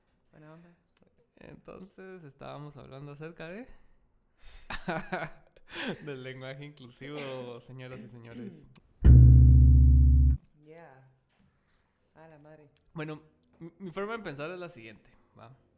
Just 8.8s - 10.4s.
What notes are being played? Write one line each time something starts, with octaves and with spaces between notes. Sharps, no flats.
C#2 B2